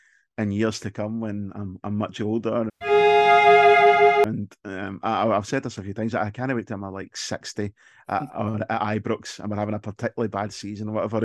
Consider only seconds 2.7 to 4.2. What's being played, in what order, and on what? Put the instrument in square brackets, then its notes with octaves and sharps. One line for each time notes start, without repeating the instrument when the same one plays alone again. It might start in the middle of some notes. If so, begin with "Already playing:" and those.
[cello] G#4 F5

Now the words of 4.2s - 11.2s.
And um, I, have said this a few times. I can't wait till I'm like sixty at, or at Ibrox and we're having a particularly bad season or whatever.